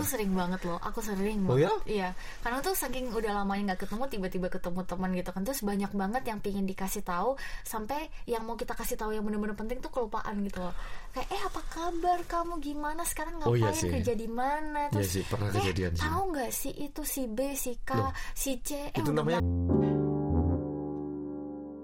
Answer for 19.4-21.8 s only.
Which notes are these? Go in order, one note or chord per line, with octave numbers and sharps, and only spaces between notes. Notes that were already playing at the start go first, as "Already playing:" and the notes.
Already playing: F2
D2 D3 G3
E2
F2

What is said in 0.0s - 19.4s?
Aku sering banget loh, aku sering Oh banget. ya? Iya, karena tuh saking udah lamanya nggak ketemu, tiba-tiba ketemu teman gitu kan, terus banyak banget yang pingin dikasih tahu, sampai yang mau kita kasih tahu yang bener-bener penting tuh kelupaan gitu loh. Kayak eh apa kabar kamu gimana sekarang Oh, ngapain iya sih. kerja di mana? Iya sih, pernah eh, kejadian sih. Tahu nggak sih itu si B, si K, Loh, si C, eh itu udah namanya